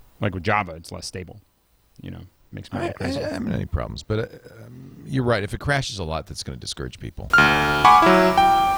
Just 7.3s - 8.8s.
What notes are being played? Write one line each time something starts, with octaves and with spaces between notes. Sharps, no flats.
D2 F6
F#5 G#5 B5 C#6 D6
F#3 E4
G5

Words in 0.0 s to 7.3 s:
like with Java, it's less stable. You know, makes me I, crazy. I, I haven't had any problems, but uh, um, you're right. If it crashes a lot, that's going to discourage people.